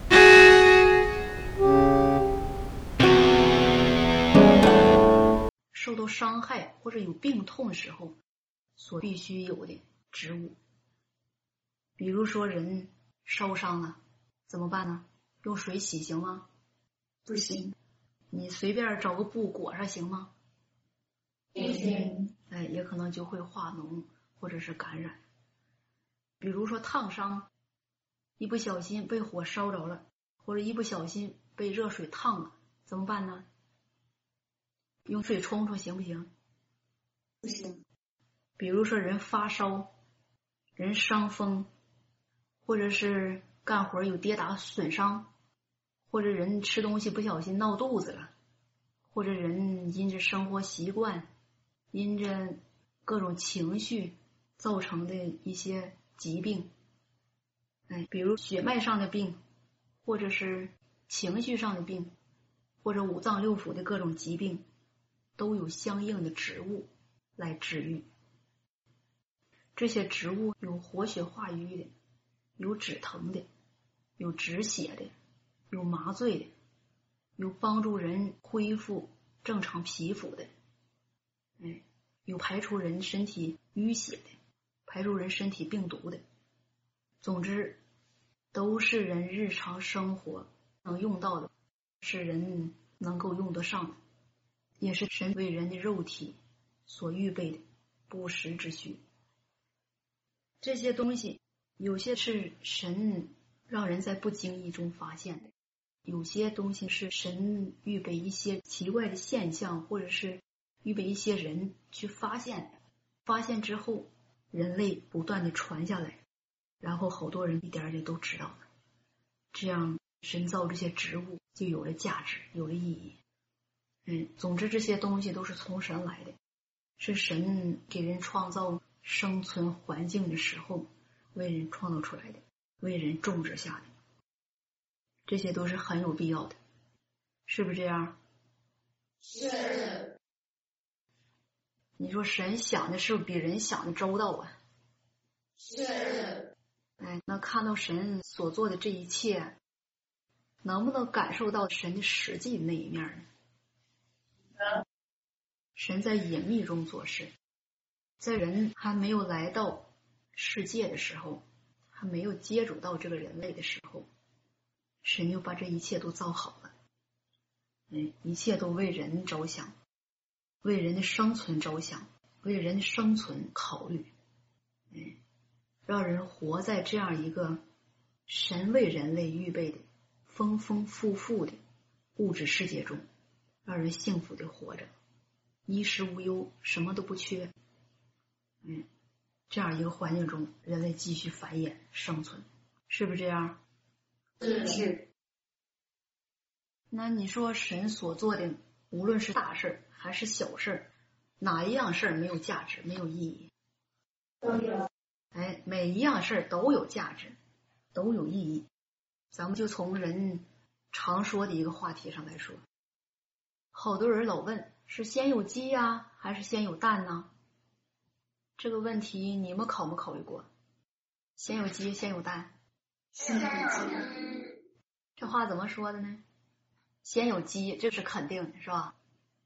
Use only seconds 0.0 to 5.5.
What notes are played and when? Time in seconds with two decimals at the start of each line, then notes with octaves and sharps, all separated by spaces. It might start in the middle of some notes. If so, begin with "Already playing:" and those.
0.11 F#4 G#4
1.59 C#3 G4
3.00 E2 C3 F#4
4.35 E3 G3 G#3 B3 C#4
4.63 A2 A3 D4 F#5